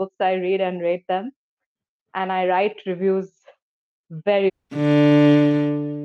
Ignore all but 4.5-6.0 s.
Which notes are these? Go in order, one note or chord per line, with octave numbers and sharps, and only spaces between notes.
D3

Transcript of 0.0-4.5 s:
books I read and rate them. And I write reviews very,